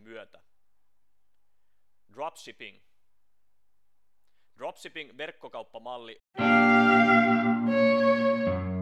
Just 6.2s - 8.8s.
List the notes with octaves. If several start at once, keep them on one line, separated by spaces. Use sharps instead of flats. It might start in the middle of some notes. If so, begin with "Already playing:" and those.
A#2 D4 G4 F5
C#5
F#2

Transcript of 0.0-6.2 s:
myötä. Dropshipping– Dropshipping-verkkokauppamalli